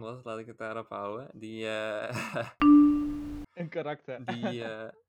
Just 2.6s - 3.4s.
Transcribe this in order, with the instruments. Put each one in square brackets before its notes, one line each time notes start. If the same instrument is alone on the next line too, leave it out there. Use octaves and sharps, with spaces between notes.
[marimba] D4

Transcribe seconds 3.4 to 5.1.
Een karakter. die eh,